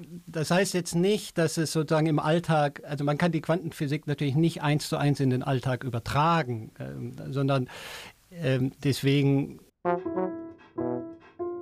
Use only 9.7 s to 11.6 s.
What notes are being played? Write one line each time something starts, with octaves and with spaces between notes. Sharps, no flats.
F3 F#4
E4
F#3 E4
B2 E4
F4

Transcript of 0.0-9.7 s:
das heißt jetzt nicht, dass es sozusagen im Alltag, also man kann die Quantenphysik natürlich nicht eins zu eins in den Alltag übertragen, ähm, sondern ähm, deswegen